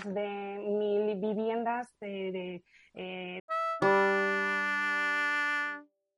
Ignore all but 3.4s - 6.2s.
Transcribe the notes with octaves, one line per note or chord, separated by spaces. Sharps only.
E5
G3 D4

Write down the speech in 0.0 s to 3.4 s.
de mil viviendas de, eh,